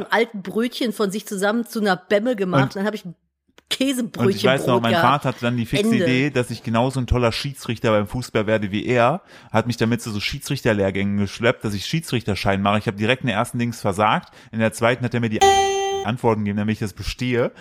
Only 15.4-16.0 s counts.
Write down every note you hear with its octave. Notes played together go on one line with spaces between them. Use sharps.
G4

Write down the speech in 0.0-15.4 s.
dem alten Brötchen von sich zusammen zu einer Bämme gemacht. Und- dann habe ich Käsebrötchen Und ich weiß noch, mein. Vater hatte dann die fixe Ende. Idee, dass ich genauso ein toller Schiedsrichter beim Fußball werde wie er, hat mich damit zu so Schiedsrichterlehrgängen geschleppt, dass ich Schiedsrichterschein mache. Ich habe direkt in der ersten Dings versagt, in der zweiten hat er mir die